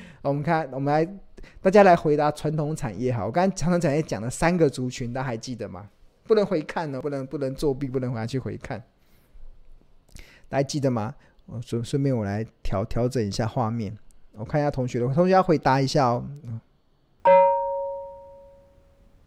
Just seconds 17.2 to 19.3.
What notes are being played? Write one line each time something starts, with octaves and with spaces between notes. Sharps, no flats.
C#5 A#5